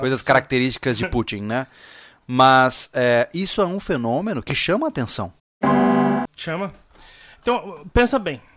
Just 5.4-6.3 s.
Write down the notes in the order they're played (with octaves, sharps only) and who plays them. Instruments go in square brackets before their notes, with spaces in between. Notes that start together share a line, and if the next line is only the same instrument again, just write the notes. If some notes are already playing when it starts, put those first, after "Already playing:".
[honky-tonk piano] D2 C6 [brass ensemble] G3 [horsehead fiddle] B3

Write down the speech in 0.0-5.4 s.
Coisas características de Putin, né? Mas é, isso é um fenômeno que chama a atenção.